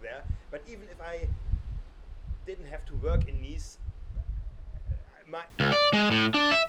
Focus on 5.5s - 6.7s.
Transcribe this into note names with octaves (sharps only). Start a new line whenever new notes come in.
C#2
D5
G#3
A2
D4
E5